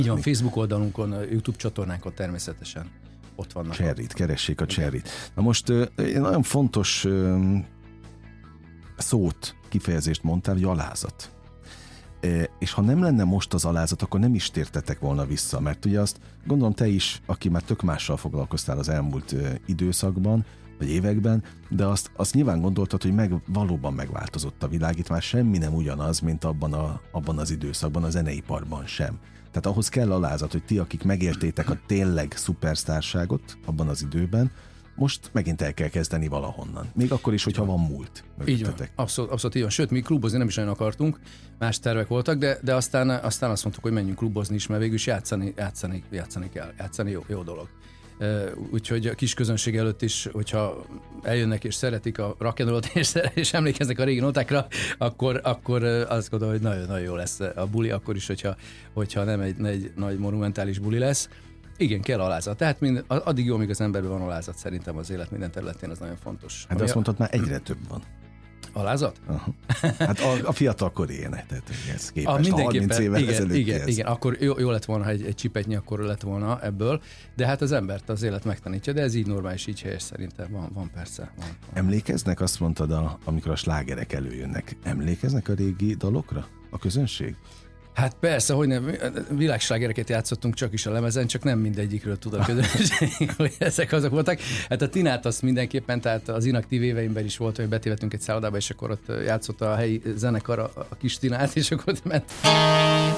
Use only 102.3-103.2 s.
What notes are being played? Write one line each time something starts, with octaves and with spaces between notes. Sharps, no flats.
D#3 A3 D#4 G#4